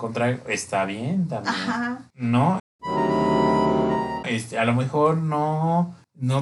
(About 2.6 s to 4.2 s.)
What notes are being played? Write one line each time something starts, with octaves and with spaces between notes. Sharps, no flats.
D2 C3 D#3 F#3 B5
A#5
B5
A#5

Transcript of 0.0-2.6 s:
contrario, está bien también. Ajá, No,